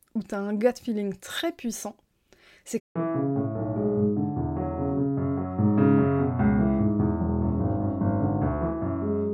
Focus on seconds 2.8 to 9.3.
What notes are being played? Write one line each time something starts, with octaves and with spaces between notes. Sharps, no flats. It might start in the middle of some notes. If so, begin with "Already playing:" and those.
E3
C#3
A2
B1
G#3
G#2
D3
E2
F#3
C#3
C#3
F#2
F#3
G#2
C#3
F#2
B2
C#2
E3
G#2
E2
E1
F#2
G#1
F#2
G#1
D3
D2
E3
F#2
G#3